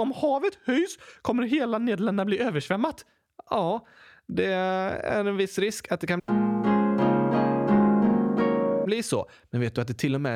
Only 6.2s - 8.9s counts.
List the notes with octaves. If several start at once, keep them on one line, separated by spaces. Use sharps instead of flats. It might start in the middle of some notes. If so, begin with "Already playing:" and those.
A#2 F3 G#3
G#3 C#4 G#4 C5
C#3 F3 A#3 D#4
F3 A#3 C#4 G#4 D#5
D#3 G#3 C#4 F#4 C5
D#3 F#3 A#3
F#3 A#3 D#4 A#4 C#5